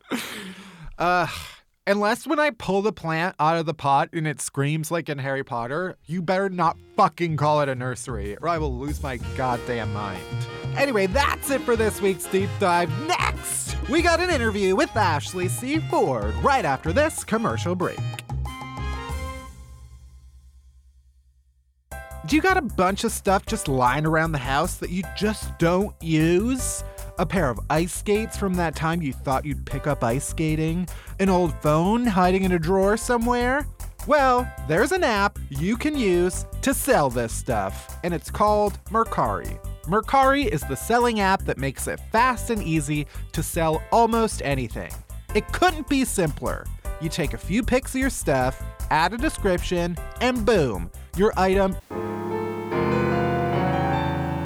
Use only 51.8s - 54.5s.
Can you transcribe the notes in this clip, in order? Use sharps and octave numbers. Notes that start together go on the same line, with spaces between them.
G#2 F3 A3 G#4
A4
E2 C3 F3 G#3 A#4
B4
F5
E2 C#3 F#3 F#5
G5
A5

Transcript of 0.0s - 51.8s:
Uh, unless when I pull the plant out of the pot and it screams like in Harry Potter, you better not fucking call it a nursery or I will lose my goddamn mind. Anyway, that's it for this week's deep dive. Next, we got an interview with Ashley C. Ford right after this commercial break. Do you got a bunch of stuff just lying around the house that you just don't use? A pair of ice skates from that time you thought you'd pick up ice skating? An old phone hiding in a drawer somewhere? Well, there's an app you can use to sell this stuff, and it's called Mercari. Mercari is the selling app that makes it fast and easy to sell almost anything. It couldn't be simpler. You take a few pics of your stuff, add a description, and boom, your item